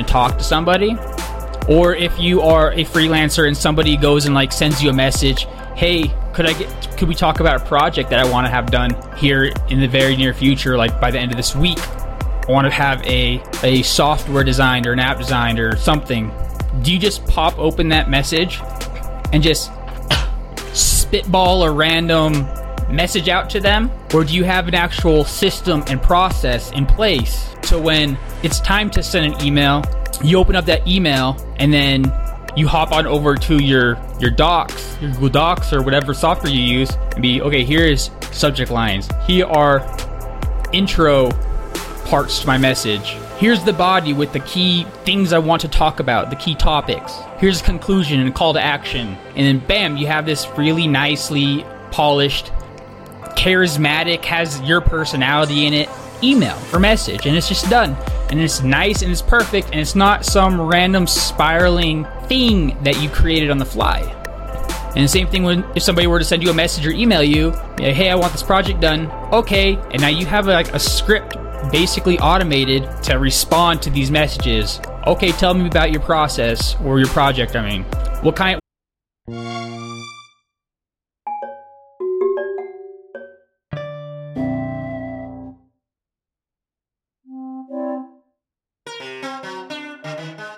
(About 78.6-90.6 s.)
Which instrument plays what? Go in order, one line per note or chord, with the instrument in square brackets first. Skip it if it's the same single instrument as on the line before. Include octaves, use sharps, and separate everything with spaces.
[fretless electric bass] A#2 [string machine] F5 C#6
[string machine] D6
[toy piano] G#5
C#5
F#4
G4
D5
F#5
C#5
[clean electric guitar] D3 D5
[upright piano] A#1 F2 [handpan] C4 [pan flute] E5
[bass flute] C4
[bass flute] C4 [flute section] E4 C#5 D5
[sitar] A#4
C3
C4
F#3
D4
D3
D#3
G#3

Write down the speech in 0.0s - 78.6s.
and talk to somebody? Or if you are a freelancer and somebody goes and like sends you a message, hey, could I get could we talk about a project that I want to have done here in the very near future, like by the end of this week? I want to have a a software designed or an app designed or something. Do you just pop open that message and just spitball a random message out to them? Or do you have an actual system and process in place so when it's time to send an email, you open up that email and then you hop on over to your your docs, your Google Docs or whatever software you use and be okay, here is subject lines. Here are intro parts to my message. Here's the body with the key things I want to talk about, the key topics. Here's a conclusion and a call to action. And then bam, you have this really nicely polished charismatic, has your personality in it email or message, and it's just done. And it's nice and it's perfect, and it's not some random spiraling thing that you created on the fly. And the same thing when if somebody were to send you a message or email you, hey, I want this project done. Okay, and now you have like a script basically automated to respond to these messages. Okay, tell me about your process or your project. I mean, what kind